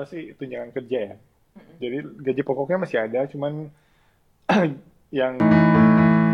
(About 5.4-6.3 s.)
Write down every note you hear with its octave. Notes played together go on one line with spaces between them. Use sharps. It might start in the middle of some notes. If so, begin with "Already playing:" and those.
Already playing: A2 E3 D#4
E3
A2
E3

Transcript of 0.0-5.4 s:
sih tunjangan kerja ya. Jadi gaji pokoknya masih ada, cuman yang